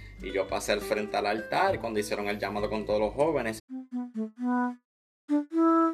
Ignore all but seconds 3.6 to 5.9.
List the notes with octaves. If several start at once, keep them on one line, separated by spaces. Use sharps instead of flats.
C4
B3
A3
B3
D4
E4